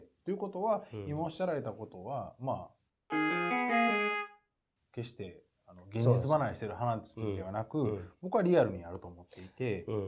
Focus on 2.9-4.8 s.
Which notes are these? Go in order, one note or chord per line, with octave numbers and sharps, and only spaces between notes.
D#3 G#4
F3
B3
A#3 G#4
G#3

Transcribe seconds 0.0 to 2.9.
うん、ということは、うん、今おっしゃられたことは、まあ、